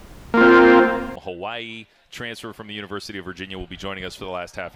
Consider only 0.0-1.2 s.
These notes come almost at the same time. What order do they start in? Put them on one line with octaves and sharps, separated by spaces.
A#3 F4 C4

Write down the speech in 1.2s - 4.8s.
Hawaii, transfer from the University of Virginia, will be joining us for the last half